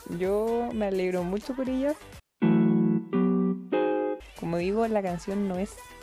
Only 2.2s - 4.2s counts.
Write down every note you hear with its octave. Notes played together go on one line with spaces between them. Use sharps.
E3 F#3 A3 E4 F#4
F#3 B3 G4
D#4 F#4 G#4 C5 G#5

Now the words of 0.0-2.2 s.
yo me alegro mucho por ellas